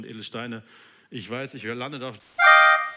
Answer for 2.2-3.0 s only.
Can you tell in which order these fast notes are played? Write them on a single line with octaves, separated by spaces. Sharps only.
F5 G5 D6 D#5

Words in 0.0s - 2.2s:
Edelsteine. Ich weiß, ich lande da